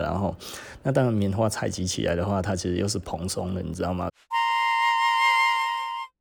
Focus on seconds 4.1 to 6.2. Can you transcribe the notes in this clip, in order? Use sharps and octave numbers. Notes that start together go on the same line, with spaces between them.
A#5 C6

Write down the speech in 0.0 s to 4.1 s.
然后，那当然棉花采集起来的话，它其实又是蓬松的，你知道吗？